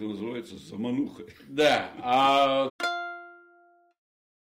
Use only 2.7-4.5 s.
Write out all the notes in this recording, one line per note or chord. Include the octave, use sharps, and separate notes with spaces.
F4 F5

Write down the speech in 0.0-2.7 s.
называется замануха. Да, а